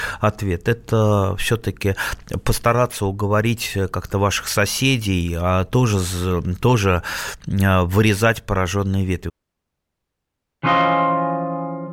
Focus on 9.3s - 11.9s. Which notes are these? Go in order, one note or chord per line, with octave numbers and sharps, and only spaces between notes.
E3 F3 C#4 D#4 F4 D#5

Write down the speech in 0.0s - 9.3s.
ответ, это все-таки постараться уговорить как-то ваших соседей, а тоже, тоже э, вырезать пораженные ветви.